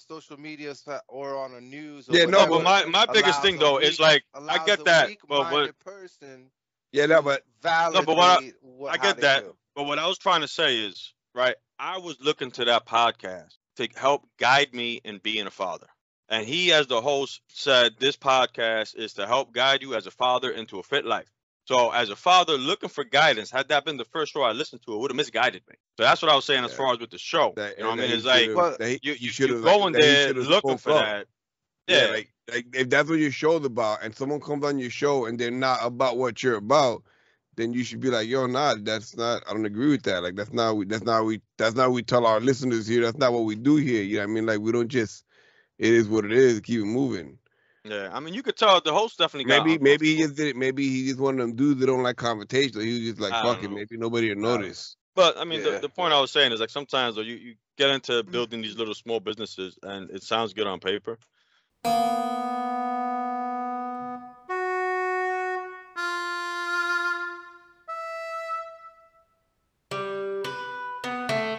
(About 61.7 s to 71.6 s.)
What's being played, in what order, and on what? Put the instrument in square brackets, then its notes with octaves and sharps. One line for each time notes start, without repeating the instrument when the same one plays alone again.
[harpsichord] A#3 [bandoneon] B3
[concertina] F#4
[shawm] F4
E5
[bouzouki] G3
B4
B3
A3